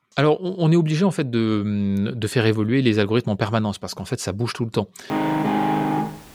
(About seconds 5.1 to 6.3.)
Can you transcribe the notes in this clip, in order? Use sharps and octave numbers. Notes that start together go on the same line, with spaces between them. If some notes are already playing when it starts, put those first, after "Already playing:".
Already playing: C3 D#3 G#3
C3 D#3 G#3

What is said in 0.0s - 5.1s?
Alors, on est obligé en fait de, de, faire évoluer les algorithmes en permanence parce qu'en fait, ça bouge tout le temps.